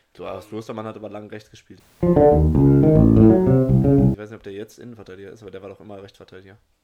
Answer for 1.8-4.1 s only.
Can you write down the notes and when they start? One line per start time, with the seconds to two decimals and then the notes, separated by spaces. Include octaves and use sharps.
2.03 F3
2.16 D3
2.32 D#2
2.55 C#2
2.83 D#3
2.95 A1
3.16 A2
3.30 F#3
3.47 C3
3.69 C2
3.84 C#3
3.98 C2